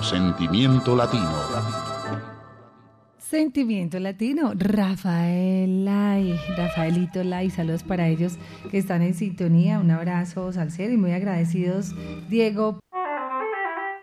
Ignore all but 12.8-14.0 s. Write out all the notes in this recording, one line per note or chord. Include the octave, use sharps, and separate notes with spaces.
F#4
D4
C4
C4
A4
G4
E4
G4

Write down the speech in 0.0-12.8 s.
sentimiento latino. Sentimiento Latino, Rafael Lai, Rafaelito Lai, saludos para ellos que están en sintonía, un abrazo salcero y muy agradecidos Diego